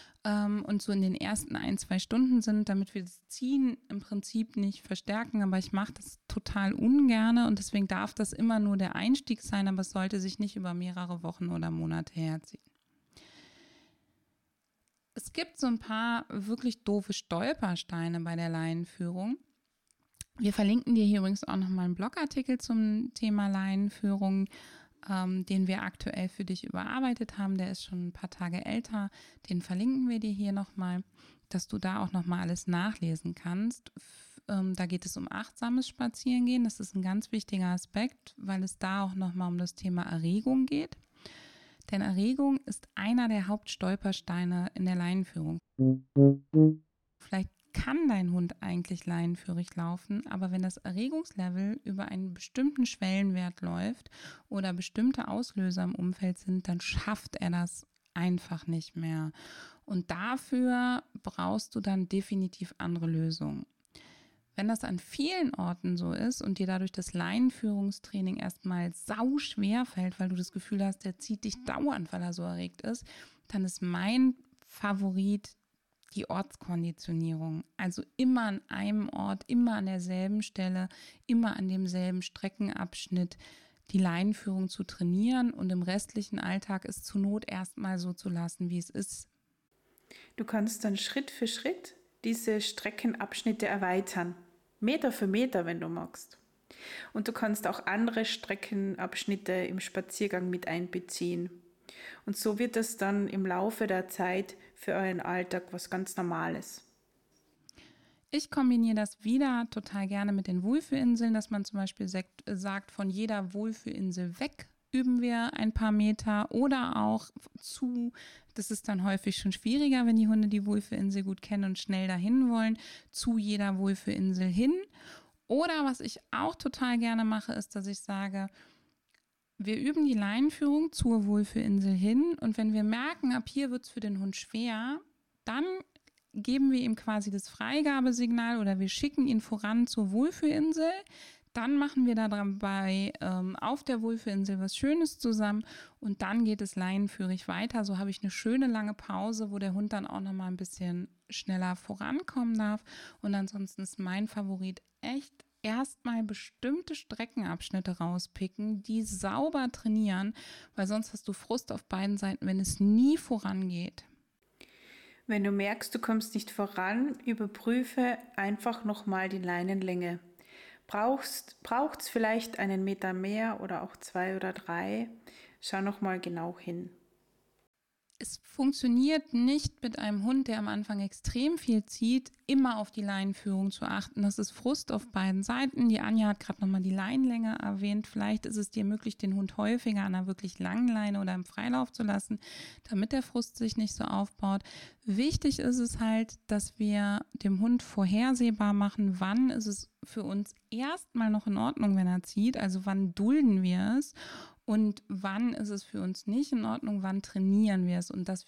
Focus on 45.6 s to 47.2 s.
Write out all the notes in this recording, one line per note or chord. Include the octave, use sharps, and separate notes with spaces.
C3
C#3
D#3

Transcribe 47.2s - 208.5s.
Vielleicht kann dein Hund eigentlich leinenführig laufen, aber wenn das Erregungslevel über einen bestimmten Schwellenwert läuft oder bestimmte Auslöser im Umfeld sind, dann schafft er das einfach nicht mehr. Und dafür brauchst du dann definitiv andere Lösungen. Wenn das an vielen Orten so ist und dir dadurch das Leinenführungstraining erstmal sau schwer fällt, weil du das Gefühl hast, der zieht dich dauernd, weil er so erregt ist, dann ist mein Favorit die Ortskonditionierung. Also immer an einem Ort, immer an derselben Stelle, immer an demselben Streckenabschnitt die Leinenführung zu trainieren und im restlichen Alltag es zur Not erstmal so zu lassen, wie es ist. Du kannst dann Schritt für Schritt diese Streckenabschnitte erweitern. Meter für Meter, wenn du magst. Und du kannst auch andere Streckenabschnitte im Spaziergang mit einbeziehen. Und so wird es dann im Laufe der Zeit für euren Alltag was ganz Normales. Ich kombiniere das wieder total gerne mit den Wohlfühlinseln, dass man zum Beispiel sagt, von jeder Wohlfühlinsel weg üben wir ein paar Meter oder auch zu, das ist dann häufig schon schwieriger, wenn die Hunde die Wohlfühlinsel gut kennen und schnell dahin wollen, zu jeder Wohlfühlinsel hin. Oder was ich auch total gerne mache, ist, dass ich sage, wir üben die Leinenführung zur Wohlfühlinsel hin und wenn wir merken, ab hier wird es für den Hund schwer, dann geben wir ihm quasi das Freigabesignal oder wir schicken ihn voran zur Wohlfühlinsel. Dann machen wir dabei ähm, auf der Wohlfühlinsel was Schönes zusammen und dann geht es leinenführig weiter. So habe ich eine schöne lange Pause, wo der Hund dann auch noch mal ein bisschen schneller vorankommen darf. Und ansonsten ist mein Favorit echt erstmal bestimmte Streckenabschnitte rauspicken, die sauber trainieren, weil sonst hast du Frust auf beiden Seiten, wenn es nie vorangeht. Wenn du merkst, du kommst nicht voran, überprüfe einfach nochmal die Leinenlänge. Braucht es vielleicht einen Meter mehr oder auch zwei oder drei? Schau nochmal genau hin es funktioniert nicht mit einem Hund, der am Anfang extrem viel zieht, immer auf die Leinenführung zu achten. Das ist Frust auf beiden Seiten. Die Anja hat gerade nochmal die Leinenlänge erwähnt. Vielleicht ist es dir möglich, den Hund häufiger an einer wirklich langen Leine oder im Freilauf zu lassen, damit der Frust sich nicht so aufbaut. Wichtig ist es halt, dass wir dem Hund vorhersehbar machen, wann ist es für uns erstmal noch in Ordnung, wenn er zieht. Also wann dulden wir es und wann ist es für uns nicht in Ordnung, wann trainieren wir es und dass